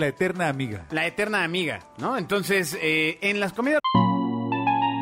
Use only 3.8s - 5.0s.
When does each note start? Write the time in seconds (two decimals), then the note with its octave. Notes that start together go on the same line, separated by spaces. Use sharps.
3.84 C6
3.94 A#2 F#3 A#3 C#4 B5
4.52 A5
4.67 G#5
4.82 A#5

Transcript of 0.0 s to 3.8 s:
la eterna amiga. la eterna amiga, ¿no? Entonces, eh, en las comedias